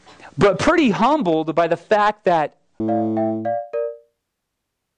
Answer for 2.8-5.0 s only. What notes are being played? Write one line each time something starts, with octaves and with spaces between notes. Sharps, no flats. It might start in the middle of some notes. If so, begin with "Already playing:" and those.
Already playing: A2
D5 F5
E5 G5
D5 F5
A#4 D5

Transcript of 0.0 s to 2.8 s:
but pretty humbled by the fact that